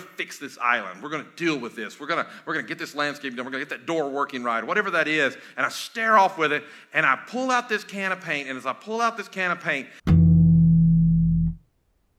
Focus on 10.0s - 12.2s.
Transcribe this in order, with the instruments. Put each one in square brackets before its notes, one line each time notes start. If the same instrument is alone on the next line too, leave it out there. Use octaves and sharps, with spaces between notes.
[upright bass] F1 E3